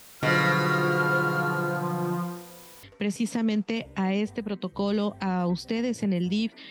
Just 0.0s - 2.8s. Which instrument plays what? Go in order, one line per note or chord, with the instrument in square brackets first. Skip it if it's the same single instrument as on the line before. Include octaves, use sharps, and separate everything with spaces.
[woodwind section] G#2 F#4 F6 [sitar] B2 [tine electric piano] D3 F#3 [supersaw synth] F3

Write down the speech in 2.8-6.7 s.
precisamente a este protocolo, a ustedes en el DIF,